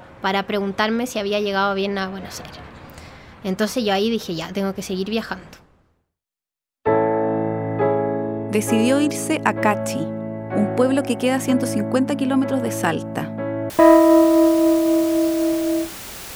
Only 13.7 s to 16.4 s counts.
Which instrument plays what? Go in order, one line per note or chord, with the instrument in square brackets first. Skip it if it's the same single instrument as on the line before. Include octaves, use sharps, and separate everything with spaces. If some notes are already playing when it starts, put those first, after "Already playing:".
[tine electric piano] E4 D#5